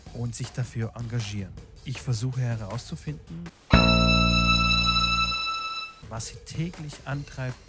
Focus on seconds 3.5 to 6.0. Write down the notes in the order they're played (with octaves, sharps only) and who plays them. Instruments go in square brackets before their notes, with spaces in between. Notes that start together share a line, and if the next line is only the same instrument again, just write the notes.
[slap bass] A#1 [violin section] E6